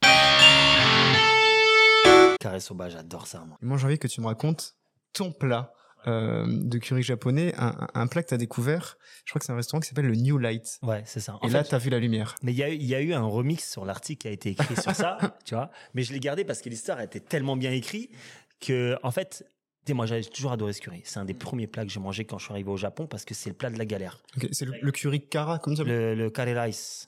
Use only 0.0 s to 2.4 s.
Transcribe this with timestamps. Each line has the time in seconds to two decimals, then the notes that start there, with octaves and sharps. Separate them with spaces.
0.04 C#4 D#5 G5
0.39 A5 A#5
0.79 C3 A3
1.14 A4
2.05 D4 E4 F#4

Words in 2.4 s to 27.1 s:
Carré soba, j'adore ça, moi. Moi, j'ai envie que tu me racontes ton plat euh, de curry japonais, un, plat que tu as découvert. Je crois que c'est un restaurant qui s'appelle le New Light. Ouais, c'est ça. En Et là, fait, tu as vu la lumière. Mais il y a, y a eu un remix sur l'article qui a été écrit sur ça, tu vois. Mais je l'ai gardé parce que l'histoire était tellement bien écrite que, en fait, moi, j'avais toujours adoré ce curry. C'est un des premiers plats que j'ai mangé quand je suis arrivé au Japon parce que c'est le plat de la galère. C'est le, le curry kara, comme ça Le, le curry rice.